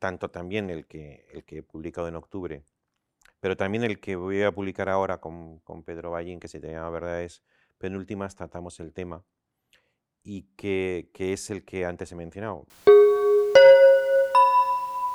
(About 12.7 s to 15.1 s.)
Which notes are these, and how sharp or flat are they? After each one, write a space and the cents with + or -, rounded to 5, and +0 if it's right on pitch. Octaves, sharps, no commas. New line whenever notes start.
G#4 -10
C#5 -40
B5 +10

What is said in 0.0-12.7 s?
tanto también el que, el que he publicado en octubre, pero también el que voy a publicar ahora con, Pedro Ballín, que se llama Verdades Penúltimas, tratamos el tema y que, es el que antes he mencionado.